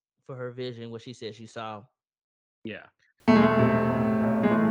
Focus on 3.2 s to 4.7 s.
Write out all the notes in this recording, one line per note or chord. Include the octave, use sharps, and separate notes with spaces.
E1 A3
G#3
A3
C3
A2
B1
G#3
E3 A3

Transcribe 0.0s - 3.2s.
for her vision, what she said she saw. Yeah.